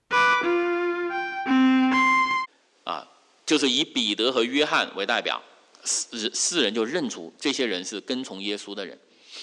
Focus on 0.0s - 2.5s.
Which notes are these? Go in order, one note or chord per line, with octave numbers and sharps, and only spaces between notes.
B4 D6
F4
G5
C4
C6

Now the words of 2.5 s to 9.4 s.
啊，就是以彼得和约翰为代表。世世人就认出这些人是跟从耶稣的人，